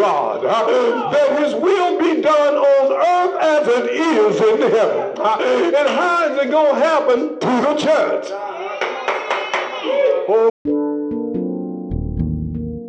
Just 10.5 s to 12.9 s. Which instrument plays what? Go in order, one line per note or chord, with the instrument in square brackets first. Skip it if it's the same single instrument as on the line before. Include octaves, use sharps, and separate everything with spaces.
[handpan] D4 A4 B4
A#3
F#3 C4 F4
[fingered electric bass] D#1
A1 D#2
[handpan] A#3